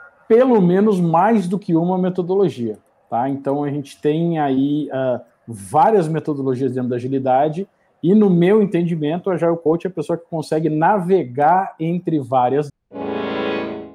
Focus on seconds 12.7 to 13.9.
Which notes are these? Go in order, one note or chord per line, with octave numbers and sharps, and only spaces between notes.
E2 A2 G3 G#3 C#4 B4